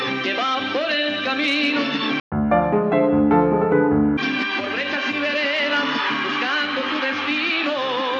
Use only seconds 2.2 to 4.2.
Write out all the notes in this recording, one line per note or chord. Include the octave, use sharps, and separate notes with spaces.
D2
F3 D5 F5
G#3
D3 C5 E5
D2
F3 A4 C5
G#3
A4
D3 G#4 B4
D2